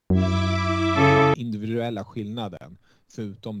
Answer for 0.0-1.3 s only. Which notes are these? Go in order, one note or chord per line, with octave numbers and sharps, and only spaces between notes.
F#2 E4 E5 D6
C#3 A4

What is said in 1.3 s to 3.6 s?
individuella skillnaden förutom